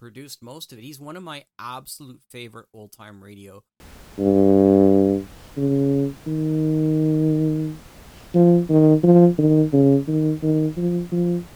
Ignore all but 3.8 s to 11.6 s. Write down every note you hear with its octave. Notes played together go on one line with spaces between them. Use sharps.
G2
C#3
D#3
F3
D#3
F3
D#3
C#3
D#3
D#3
F3
F3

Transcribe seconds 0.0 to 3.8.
produced most of it. He's one of my absolute favorite old time radio